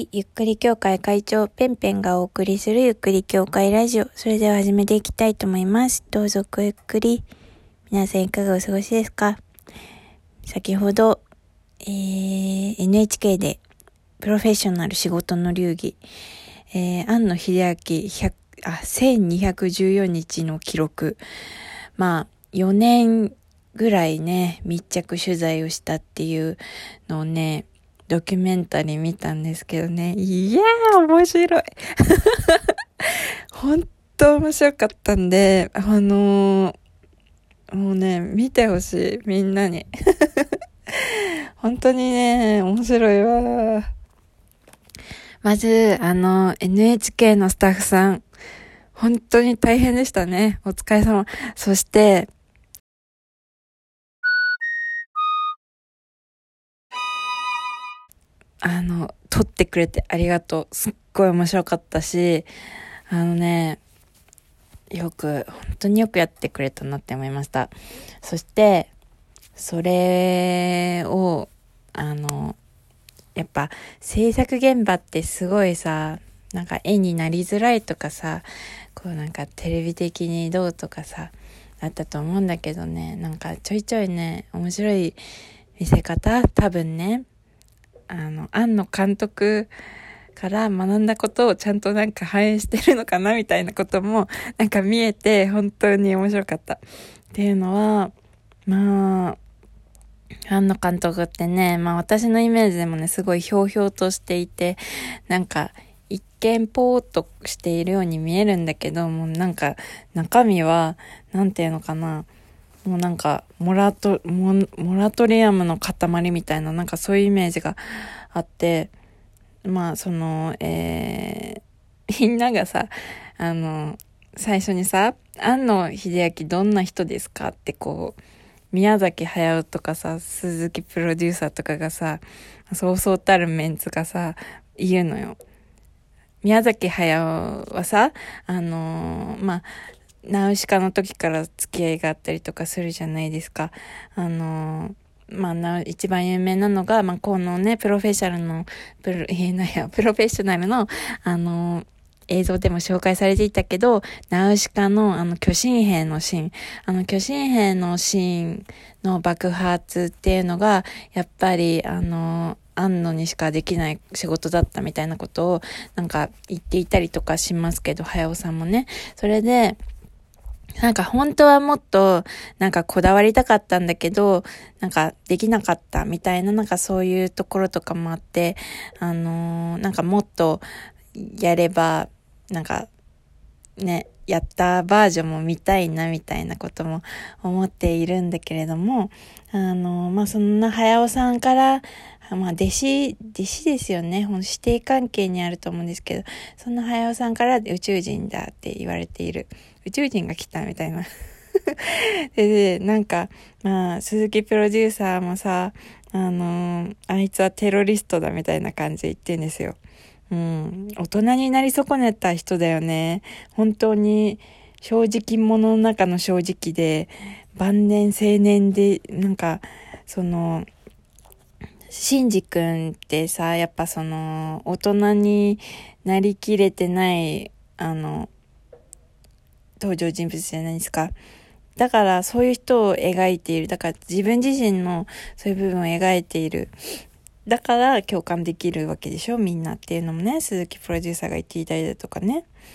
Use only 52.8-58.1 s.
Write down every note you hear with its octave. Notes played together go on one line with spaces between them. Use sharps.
F#6
A#6
D#6
B5 D#6